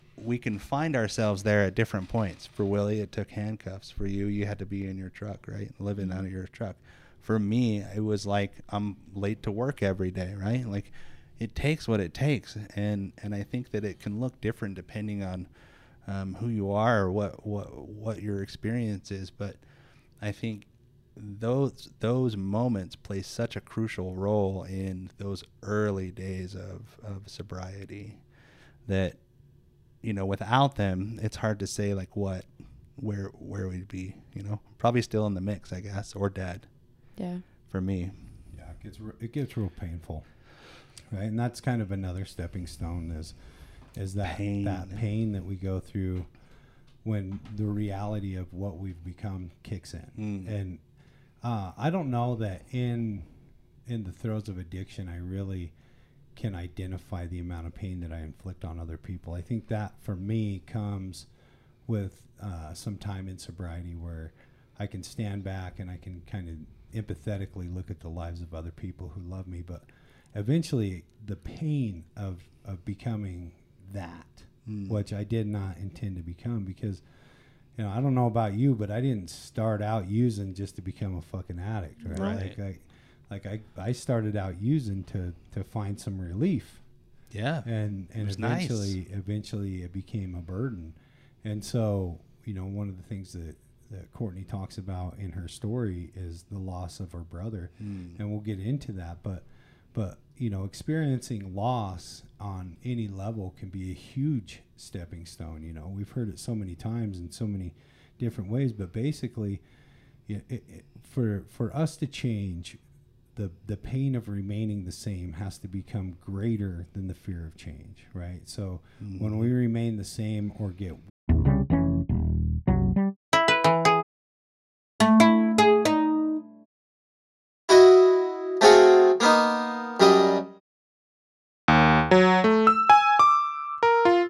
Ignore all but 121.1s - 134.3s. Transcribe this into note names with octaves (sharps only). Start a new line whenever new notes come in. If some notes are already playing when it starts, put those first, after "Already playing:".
A1 D#2
C2 C#3 G3
F1 E3 C#4
D#1
F#1 C2 F#3
G3
E4
B4
E3
G#4
A3
E4
G#4
D#4
E4 F#4 D#5
A3 C4 F4 F#4 G#4 F#5
A#3 B3 D#4
F#2 G3 D#5
D#2
F#3
A3
E6
G#5
D6
A#4
F4